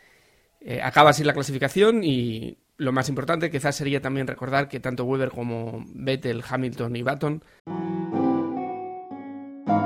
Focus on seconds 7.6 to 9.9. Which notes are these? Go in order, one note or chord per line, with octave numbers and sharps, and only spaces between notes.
E3 F#3
D3 E3 C4 F#4 G4 B4
F#4
C#4
G#2 E3 B3 D#4 C#5 F5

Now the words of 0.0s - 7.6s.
Eh, acaba así la clasificación y lo más importante quizás sería también recordar que tanto Weber como Vettel, Hamilton y Baton